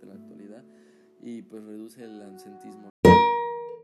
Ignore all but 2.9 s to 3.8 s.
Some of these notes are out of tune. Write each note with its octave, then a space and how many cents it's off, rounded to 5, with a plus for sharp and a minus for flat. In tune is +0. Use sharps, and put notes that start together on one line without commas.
A#4 +30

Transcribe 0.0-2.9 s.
en la actualidad, y pues reduce el absentismo